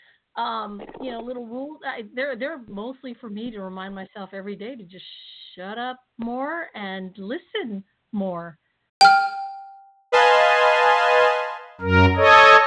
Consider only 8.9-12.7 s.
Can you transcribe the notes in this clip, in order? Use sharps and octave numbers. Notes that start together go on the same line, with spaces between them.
G5 F6
B4 D#5 F5 G#5 A5 C6
F#2 A#4
A4 C#5 D#5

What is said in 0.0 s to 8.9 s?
um, you know, little rules, I, they're they're mostly for me to remind myself every day to just shut up more and listen more,